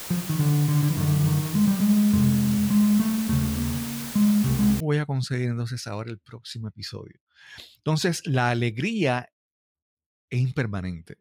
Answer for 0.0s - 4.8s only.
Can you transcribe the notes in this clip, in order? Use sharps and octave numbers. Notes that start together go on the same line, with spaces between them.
F3
D#3
D3
D3
D3
E3
F#2 D3 D#3
E3
D#3
G#3
G3
G#3
F2 C3 G#3
G#3
A3
D#2 C#3 A3
A#3
G#3
C2 C3 A3
G#3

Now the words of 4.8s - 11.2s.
voy a conseguir entonces ahora el próximo episodio? Entonces, la alegría es impermanente,